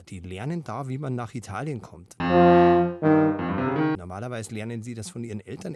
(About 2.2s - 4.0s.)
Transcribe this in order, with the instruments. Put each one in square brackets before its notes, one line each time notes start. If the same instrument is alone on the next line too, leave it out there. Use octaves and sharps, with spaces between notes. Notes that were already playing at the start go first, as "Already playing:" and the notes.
Already playing: [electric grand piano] F2
[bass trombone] F3
[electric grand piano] G2 [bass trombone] D#3
[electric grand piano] F2
G2
C3
C#3
D#3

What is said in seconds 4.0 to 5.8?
Normalerweise lernen sie das von ihren Eltern.